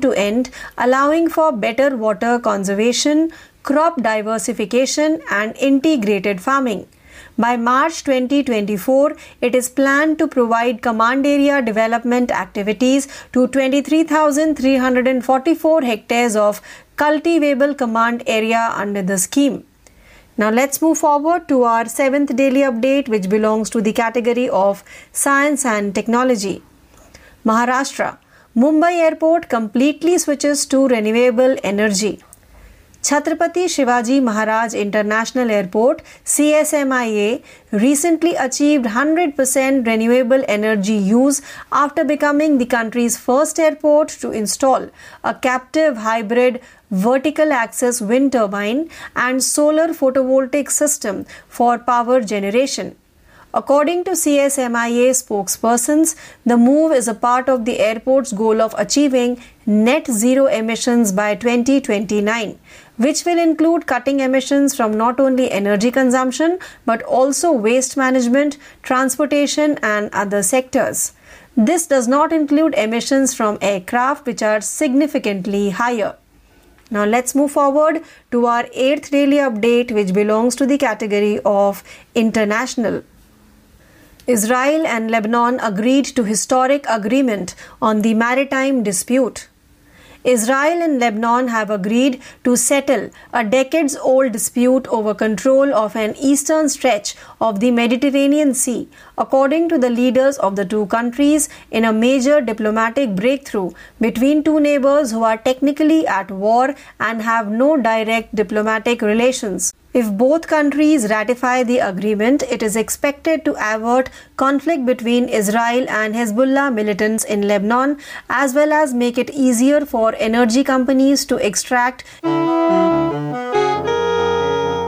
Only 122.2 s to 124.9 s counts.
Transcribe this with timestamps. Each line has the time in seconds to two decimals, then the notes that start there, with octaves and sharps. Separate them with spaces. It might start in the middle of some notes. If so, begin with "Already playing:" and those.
122.25 D3 E4
122.46 B3
122.68 F#3
122.89 D2
123.10 D3
123.31 B3
123.53 C#3 F#4 G#4
123.74 F2
123.85 G#4 A#4
123.95 F3
124.16 F2
124.39 C#3
124.60 F2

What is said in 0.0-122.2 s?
to end, allowing for better water conservation, crop diversification, and integrated farming. By March 2024, it is planned to provide command area development activities to 23,344 hectares of cultivable command area under the scheme. Now let's move forward to our seventh daily update, which belongs to the category of science and technology. Maharashtra Mumbai Airport completely switches to renewable energy. Chhatrapati Shivaji Maharaj International Airport CSMIA recently achieved 100% renewable energy use after becoming the country's first airport to install a captive hybrid vertical axis wind turbine and solar photovoltaic system for power generation. According to CSMIA spokespersons, the move is a part of the airport's goal of achieving net zero emissions by 2029, which will include cutting emissions from not only energy consumption but also waste management, transportation, and other sectors. This does not include emissions from aircraft, which are significantly higher. Now let's move forward to our eighth daily update, which belongs to the category of international. Israel and Lebanon agreed to historic agreement on the maritime dispute. Israel and Lebanon have agreed to settle a decades old dispute over control of an eastern stretch of the Mediterranean Sea, according to the leaders of the two countries, in a major diplomatic breakthrough between two neighbors who are technically at war and have no direct diplomatic relations. If both countries ratify the agreement, it is expected to avert conflict between Israel and Hezbollah militants in Lebanon, as well as make it easier for energy companies to extract